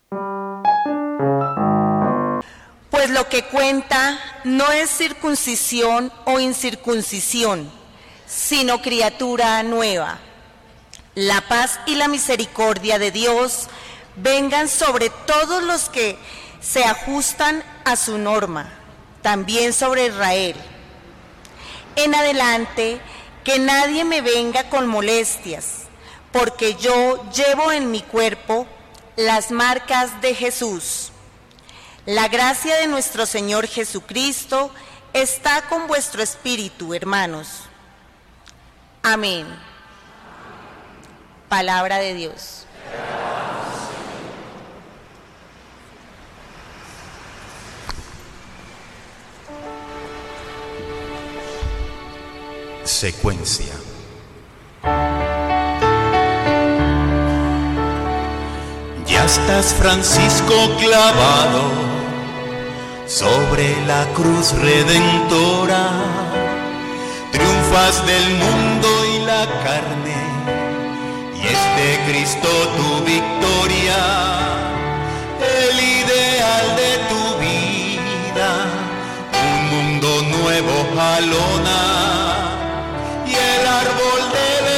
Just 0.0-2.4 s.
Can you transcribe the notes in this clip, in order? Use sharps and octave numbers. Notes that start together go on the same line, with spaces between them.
G3
G#5
D4
C#3
E6
G#1
G1